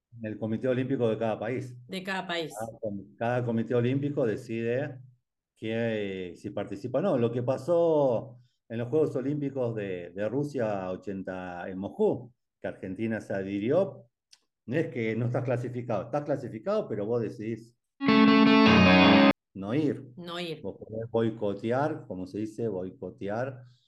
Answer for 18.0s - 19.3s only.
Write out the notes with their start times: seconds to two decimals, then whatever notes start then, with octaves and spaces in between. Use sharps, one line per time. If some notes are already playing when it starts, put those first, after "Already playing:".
Already playing: C#4
18.08 A3
18.28 A3
18.47 A3
18.66 F#2 D#4
18.86 C#4
19.04 G#3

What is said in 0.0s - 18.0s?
En el Comité Olímpico de cada país. De cada país. Cada, Comité Olímpico decide que, si participa o no. Lo que pasó en los Juegos Olímpicos de, de Rusia 80 en Moscú, que Argentina se adhirió no es que no estás clasificado, estás clasificado, pero vos decidís